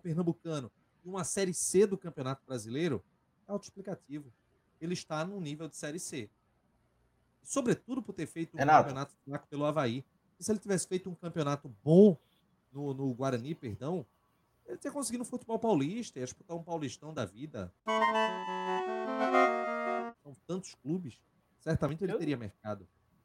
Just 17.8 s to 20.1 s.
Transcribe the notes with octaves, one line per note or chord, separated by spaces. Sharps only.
A3 B5 C#6
A#5 C6
A3
A5 B5
F#3
F#3
F#4
A3
C4
E5 F#5
F#4
D#5 F5
A#3
A#3
F#4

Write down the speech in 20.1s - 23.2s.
São tantos clubes. Certamente ele eu, teria mercado.